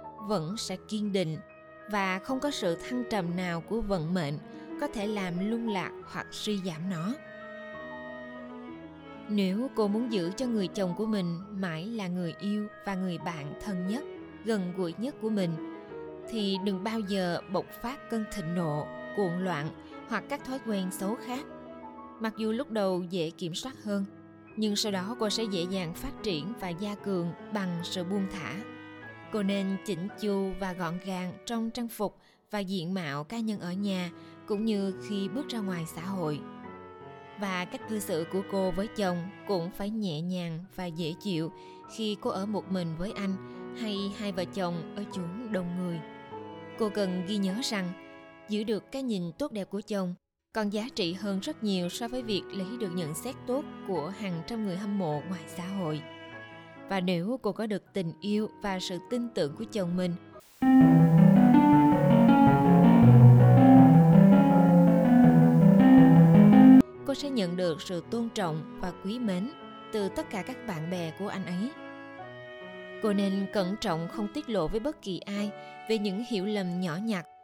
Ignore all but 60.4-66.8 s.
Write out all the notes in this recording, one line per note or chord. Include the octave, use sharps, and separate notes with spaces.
C4
E3
E3
G3
B3
D4
D3
F#3
A#3
C#4
C#3
F3
A#3
B2
B2
F#3
C4
E3
E3
G3
C#4
F3
F3
A3
B3
E3
E3
G3
C4
E3
E3
G#3
C4